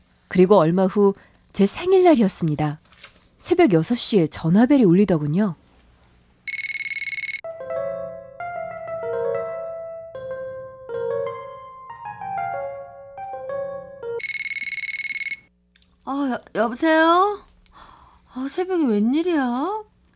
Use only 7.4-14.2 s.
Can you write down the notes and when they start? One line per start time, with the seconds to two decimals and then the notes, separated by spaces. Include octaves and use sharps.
7.44 E5
7.60 C5
7.70 E5
7.76 C#5
8.40 F5
8.56 E5
8.71 E5
8.88 E5
9.03 A#4
9.13 C5
9.25 C#5
9.35 E5
10.15 C5
10.31 C5
10.89 A#4
10.94 C5
11.10 C#5
11.27 C6
11.90 A#5
12.05 G#5
12.21 G5
12.38 F5
12.54 C#5
13.18 G5
13.33 C5
13.49 C#5
14.03 A#4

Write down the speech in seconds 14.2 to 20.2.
아, 여, 여보세요? 아, 새벽에 웬일이야?